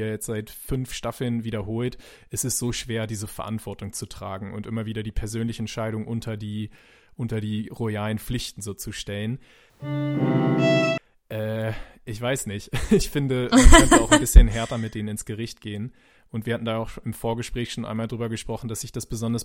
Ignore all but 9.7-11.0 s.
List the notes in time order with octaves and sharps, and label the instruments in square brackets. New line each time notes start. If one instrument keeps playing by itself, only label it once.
[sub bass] C#3 [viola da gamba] D4
[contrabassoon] B1 [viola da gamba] C3 D#3 E4
[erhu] E5